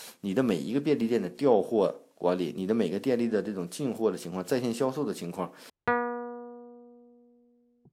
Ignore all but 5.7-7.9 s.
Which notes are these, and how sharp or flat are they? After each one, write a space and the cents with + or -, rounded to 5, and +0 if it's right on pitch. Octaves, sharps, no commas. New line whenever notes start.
B3 -45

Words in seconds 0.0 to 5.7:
你的每一个便利店的调货管理，你的每个店里的这种进货的情况、在线销售的情况，